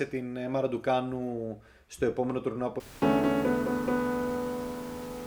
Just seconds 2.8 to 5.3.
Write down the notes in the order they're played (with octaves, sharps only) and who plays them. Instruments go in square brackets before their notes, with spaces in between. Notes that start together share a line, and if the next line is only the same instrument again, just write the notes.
[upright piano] E2 D3 A3 C#4
C#4
B3
B3
B3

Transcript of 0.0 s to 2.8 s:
την Έμαρα Ντουκάνου στο επόμενο τουρνουά που